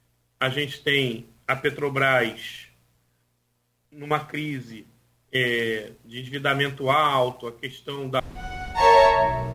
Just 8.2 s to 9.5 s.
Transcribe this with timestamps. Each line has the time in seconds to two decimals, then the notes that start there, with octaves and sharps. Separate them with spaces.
8.37 F#5
8.76 A#4 C#5 E5 A5 A#5 C#6
9.16 B1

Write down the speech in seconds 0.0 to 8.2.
a gente tem a Petrobras numa crise é, de endividamento alto, a questão da